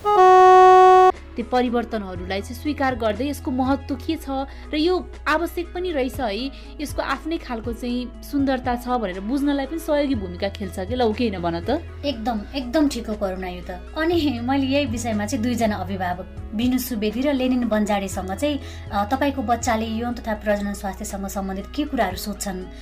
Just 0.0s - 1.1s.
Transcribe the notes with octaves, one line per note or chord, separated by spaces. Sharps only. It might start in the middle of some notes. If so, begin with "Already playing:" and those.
G#4
F#4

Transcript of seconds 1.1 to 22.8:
त्यो परिवर्तनहरूलाई चाहिँ स्वीकार गर्दै यसको महत्त्व के छ र यो आवश्यक पनि रहेछ है। यसको आफ्नै खालको चाहिँ सुन्दरता छ भनेर बुझ्नलाई पनि सहयोगी भूमिका खेल्छ कि लौ केही नभन त? एकदम एकदम ठिक हो करुणा यो त। अनि मैले यही विषयमा चाहिँ दुईजना अभिभावक बिनु सुवेदी र लेनिन बन्जाडेसँग चाहिँ तपाईँको बच्चाले यौन तथा प्रजनन स्वास्थ्यसँग सम्बन्धित के कुराहरू सोध्छन्?